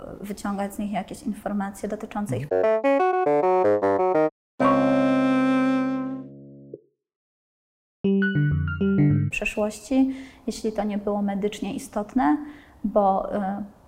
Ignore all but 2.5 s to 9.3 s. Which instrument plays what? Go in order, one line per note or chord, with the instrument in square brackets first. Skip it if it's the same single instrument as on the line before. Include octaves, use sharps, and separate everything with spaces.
[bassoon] F#2
A3
C#4
F#4
F#4
D3
F#3
G#2
G2
F#3
D#3
[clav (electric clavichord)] C#2 C#5 [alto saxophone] C4
[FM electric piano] G3
F#6
D3
F2
F6
G3
D3
G#2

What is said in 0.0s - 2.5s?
wyciągać z nich jakieś informacje dotyczące ich mhm.